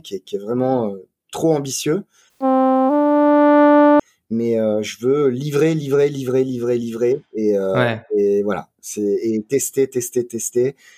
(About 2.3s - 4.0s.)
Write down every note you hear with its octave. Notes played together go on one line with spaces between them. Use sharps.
C4
D4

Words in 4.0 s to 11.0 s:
Mais euh, je veux livrer, livrer, livrer, livrer, livrer, et, euh, et voilà, c'est et tester, tester, tester